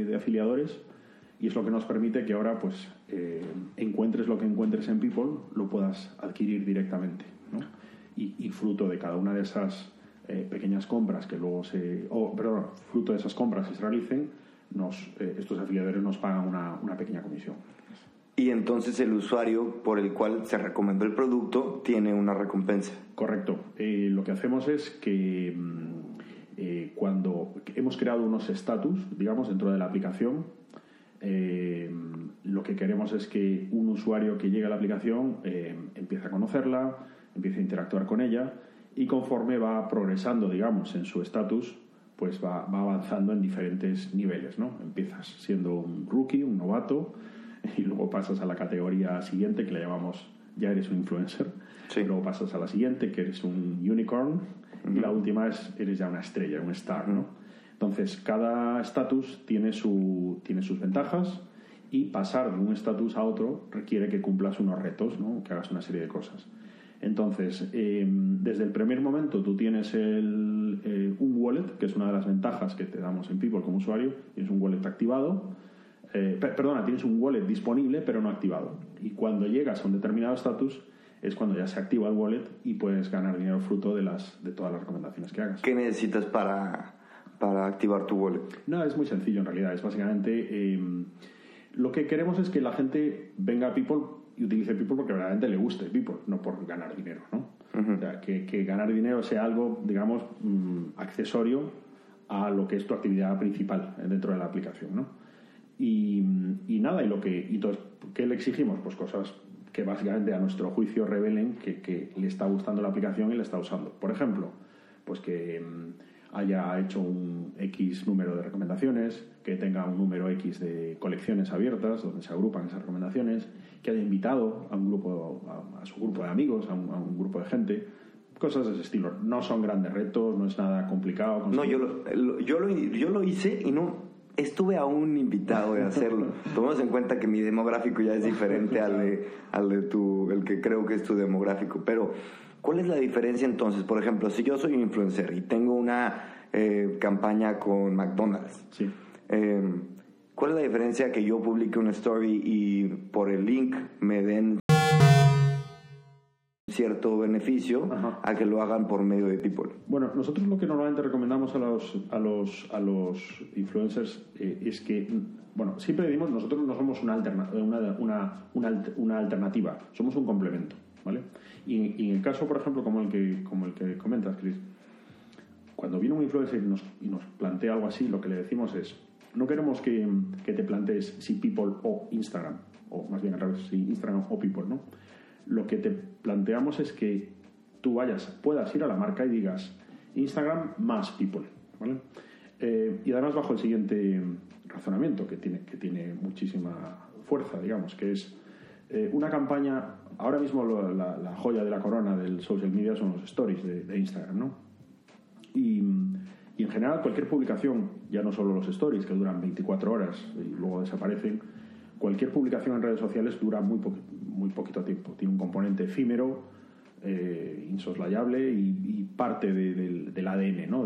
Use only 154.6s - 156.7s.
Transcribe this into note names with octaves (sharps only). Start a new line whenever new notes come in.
D#3
C#3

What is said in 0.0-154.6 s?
de afiliadores y es lo que nos permite que ahora pues eh, encuentres lo que encuentres en People lo puedas adquirir directamente ¿no? y, y fruto de cada una de esas eh, pequeñas compras que luego se o perdón fruto de esas compras que se realicen nos, eh, estos afiliadores nos pagan una, una pequeña comisión Y entonces el usuario por el cual se recomendó el producto tiene una recompensa. Correcto. Eh, lo que hacemos es que mm, eh, cuando hemos creado unos estatus, digamos, dentro de la aplicación, eh, lo que queremos es que un usuario que llegue a la aplicación eh, empiece a conocerla, empiece a interactuar con ella y conforme va progresando, digamos, en su estatus, pues va, va avanzando en diferentes niveles, ¿no? Empiezas siendo un rookie, un novato, y luego pasas a la categoría siguiente que le llamamos ya eres un influencer. Sí. Luego pasas a la siguiente que eres un unicorn y la última es eres ya una estrella, un star, ¿no? Entonces cada estatus tiene su tiene sus ventajas y pasar de un estatus a otro requiere que cumplas unos retos, ¿no? Que hagas una serie de cosas. Entonces, eh, desde el primer momento tú tienes el, eh, un wallet, que es una de las ventajas que te damos en People como usuario, tienes un wallet activado, eh, per- perdona, tienes un wallet disponible pero no activado. Y cuando llegas a un determinado estatus es cuando ya se activa el wallet y puedes ganar dinero fruto de, las, de todas las recomendaciones que hagas. ¿Qué necesitas para, para activar tu wallet? No, es muy sencillo en realidad. Es básicamente. eh, lo que queremos es que la gente venga a People y utilice People porque verdaderamente le guste People, no por ganar dinero, ¿no? O sea, que, que ganar dinero sea algo, digamos, mm, accesorio a lo que es tu actividad principal eh, dentro de la aplicación, ¿no? Y, y nada, y lo que. Y entonces, ¿qué le exigimos? Pues cosas que básicamente a nuestro juicio revelen que, que le está gustando la aplicación y la está usando. Por ejemplo, pues que mm, haya hecho un X número de recomendaciones, que tenga un número X de colecciones abiertas donde se agrupan esas recomendaciones, que haya invitado a un grupo, a, a su grupo de amigos, a un, a un grupo de gente, cosas de ese estilo. No son grandes retos, no es nada complicado. No, yo lo, lo- yo, lo, yo lo hice y no estuve aún invitado de hacerlo. Tomemos en cuenta que mi demográfico ya es diferente al de, al de tu, el que creo que es tu demográfico. Pero, ¿cuál es la diferencia entonces? Por ejemplo, si yo soy un influencer y tengo una eh, campaña con McDonald's, Sí. eh, ¿cuál es la diferencia que yo publique una story y por el link me den